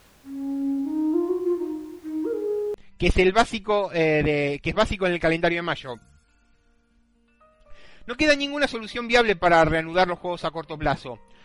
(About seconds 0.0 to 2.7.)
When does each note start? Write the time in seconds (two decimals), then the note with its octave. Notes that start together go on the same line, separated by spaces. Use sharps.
0.24 C#4
0.84 D#4
1.14 F4
1.29 F#4
1.44 F4
1.58 D#4
2.04 D#4
2.25 A#4
2.33 G#4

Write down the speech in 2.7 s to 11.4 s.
que es el básico, eh, de, que es básico en el calendario de mayo. No queda ninguna solución viable para reanudar los juegos a corto plazo.